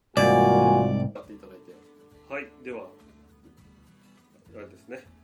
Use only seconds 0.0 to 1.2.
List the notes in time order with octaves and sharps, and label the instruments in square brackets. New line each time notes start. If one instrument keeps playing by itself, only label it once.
[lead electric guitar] C2 G#2 [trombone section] E3 F4 F#4 [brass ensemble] A#3 G#5 [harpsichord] D5